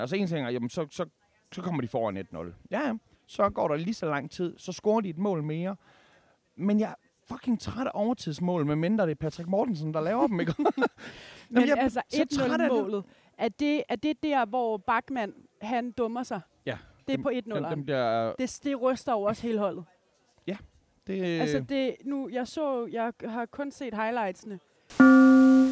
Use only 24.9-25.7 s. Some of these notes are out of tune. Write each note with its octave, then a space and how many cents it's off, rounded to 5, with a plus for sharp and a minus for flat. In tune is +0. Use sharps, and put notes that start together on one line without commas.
C4 +5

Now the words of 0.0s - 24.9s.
Altså en ting er, jamen, så, så, så kommer de foran 1-0. Ja, ja. Så går der lige så lang tid. Så scorer de et mål mere. Men jeg fucking træt af overtidsmål, med mindre det er Patrick Mortensen, der laver dem, ikke? Men jeg, altså 1-0-målet, er det, er det der, hvor Bachmann, han dummer sig? Ja. Det er på 1-0. Dem, dem der, det, det ryster jo også hele holdet. Ja. Det, altså det, nu, jeg så, jeg har kun set highlightsene,